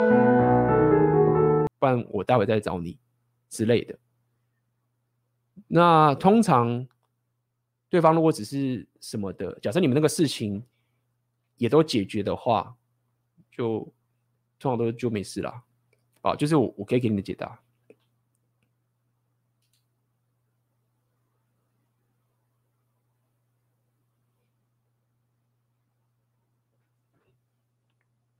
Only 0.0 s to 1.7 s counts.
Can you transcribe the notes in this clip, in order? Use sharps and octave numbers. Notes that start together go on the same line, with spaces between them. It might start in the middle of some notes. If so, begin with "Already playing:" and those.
Already playing: A3 B4
B2
B1
D#3 A4
G#4
D#2
F#4
D#2
A4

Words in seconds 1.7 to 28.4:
不然我待会再找你之类的。那通常对方如果只是什么的，假设你们那个事情也都解决的话，就通常都就没事了。啊，就是我我可以给你的解答。